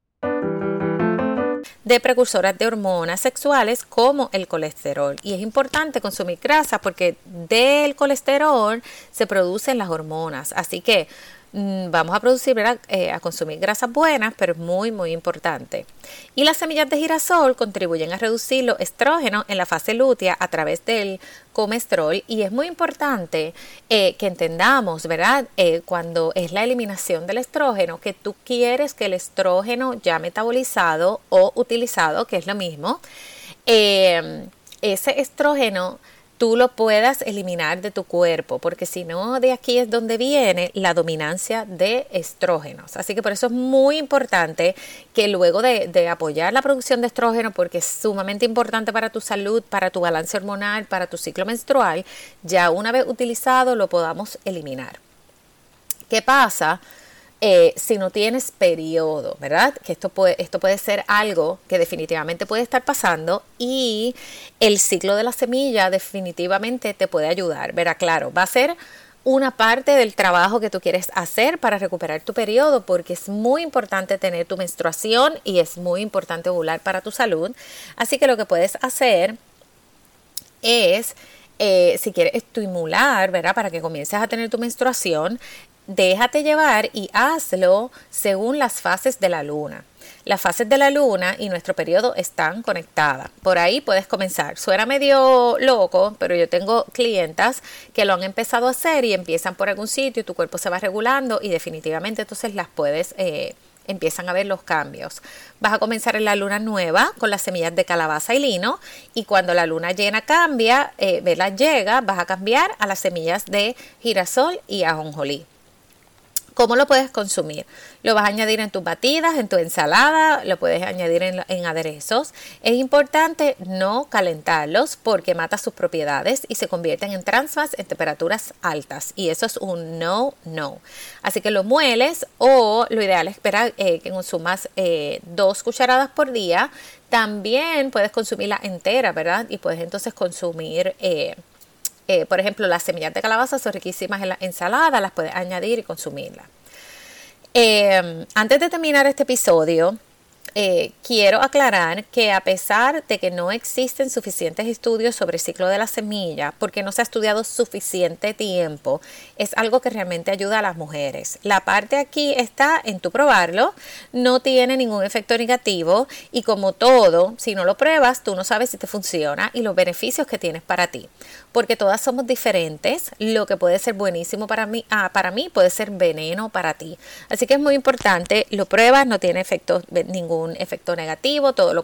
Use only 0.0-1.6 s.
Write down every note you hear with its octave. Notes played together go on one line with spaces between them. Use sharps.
B3 D4
E3 G3
E3 G3
E3 G3
F3 A3
A3 C4
B3 D4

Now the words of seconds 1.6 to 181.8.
de precursoras de hormonas sexuales como el colesterol. Y es importante consumir grasa porque del colesterol se producen las hormonas. Así que vamos a producir, eh, a consumir grasas buenas, pero es muy, muy importante. Y las semillas de girasol contribuyen a reducir los estrógenos en la fase lútea a través del comestrol y es muy importante eh, que entendamos, ¿verdad? Eh, cuando es la eliminación del estrógeno, que tú quieres que el estrógeno ya metabolizado o utilizado, que es lo mismo, ese estrógeno tú lo puedas eliminar de tu cuerpo, porque si no, de aquí es donde viene la dominancia de estrógenos. Así que por eso es muy importante que luego de, apoyar la producción de estrógeno, porque es sumamente importante para tu salud, para tu balance hormonal, para tu ciclo menstrual, ya una vez utilizado lo podamos eliminar. ¿Qué pasa? Eh, si no tienes periodo, ¿verdad? Que esto puede, esto puede ser algo que definitivamente puede estar pasando y el ciclo de la semilla definitivamente te puede ayudar. Verá, claro, va a ser una parte del trabajo que tú quieres hacer para recuperar tu periodo, porque es muy importante tener tu menstruación y es muy importante ovular para tu salud. Así que lo que puedes hacer es, eh, si quieres estimular, ¿verdad? Para que comiences a tener tu menstruación, déjate llevar y hazlo según las fases de la luna. Las fases de la luna y nuestro periodo están conectadas. Por ahí puedes comenzar. Suena medio loco, pero yo tengo clientas que lo han empezado a hacer y empiezan por algún sitio y tu cuerpo se va regulando y definitivamente entonces las puedes... Eh, empiezan a ver los cambios. Vas a comenzar en la luna nueva con las semillas de calabaza y lino y cuando la luna llena cambia, eh, llega, vas a cambiar a las semillas de girasol y ajonjolí. ¿Cómo lo puedes consumir? Lo vas a añadir en tus batidas, en tu ensalada, lo puedes añadir en, aderezos. Es importante no calentarlos porque mata sus propiedades y se convierten en transfas en temperaturas altas. Y eso es un no, no. Así que lo mueles o lo ideal es esperar eh, que consumas eh, dos cucharadas por día. También puedes consumirla entera, ¿verdad? Y puedes entonces consumir... Eh, eh, por ejemplo, las semillas de calabaza son riquísimas en la ensalada, las puedes añadir y consumirlas. Eh, antes de terminar este episodio, eh, quiero aclarar que a pesar de que no existen suficientes estudios sobre el ciclo de la semilla, porque no se ha estudiado suficiente tiempo, es algo que realmente ayuda a las mujeres. La parte aquí está en tu probarlo, no tiene ningún efecto negativo y como todo, si no lo pruebas, tú no sabes si te funciona y los beneficios que tienes para ti, porque todas somos diferentes, lo que puede ser buenísimo para mí, ah, para mí puede ser veneno para ti. Así que es muy importante, lo pruebas, no tiene efecto ningún efecto negativo, todo lo